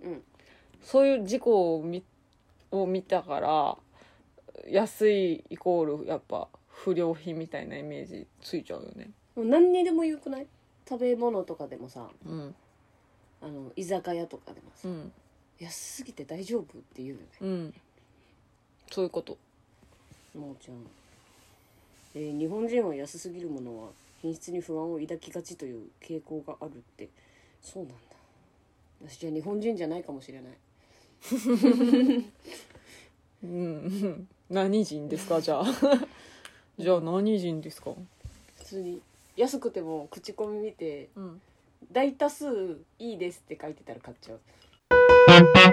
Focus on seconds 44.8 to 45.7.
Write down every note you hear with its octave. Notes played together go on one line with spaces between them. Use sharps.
B4
B4
F3
F#3